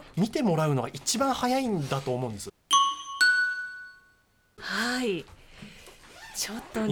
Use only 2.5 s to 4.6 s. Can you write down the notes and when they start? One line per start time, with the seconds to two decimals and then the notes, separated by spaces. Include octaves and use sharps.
2.71 C#6 F#7 G7
3.21 F#6